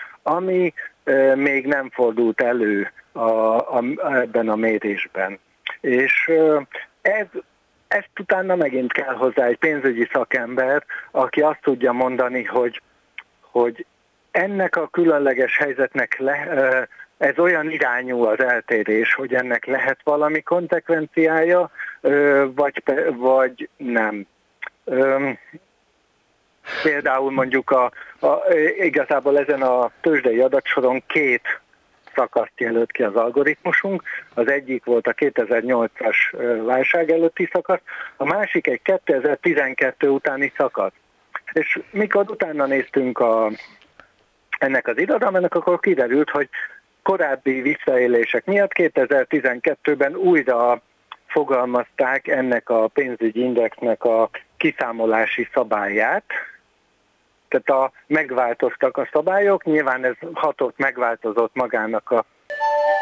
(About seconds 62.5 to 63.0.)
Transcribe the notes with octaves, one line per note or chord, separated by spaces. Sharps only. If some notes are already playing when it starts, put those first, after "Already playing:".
Already playing: D5
A5
A5
G5